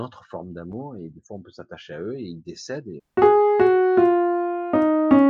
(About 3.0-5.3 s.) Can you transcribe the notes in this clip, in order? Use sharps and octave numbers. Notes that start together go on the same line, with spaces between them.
F#4
G#4
F#4
F4
D#4
C#4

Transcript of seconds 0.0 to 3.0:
autre forme d'amour, et des fois, on peut s'attacher à eux, et ils décèdent, et